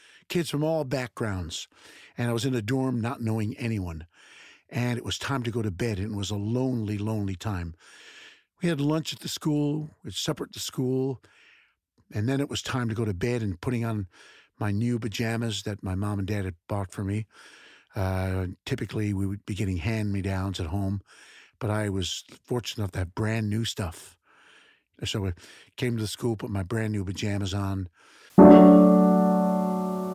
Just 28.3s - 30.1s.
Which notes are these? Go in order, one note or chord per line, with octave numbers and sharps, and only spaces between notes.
F#3 A3 D4 F#4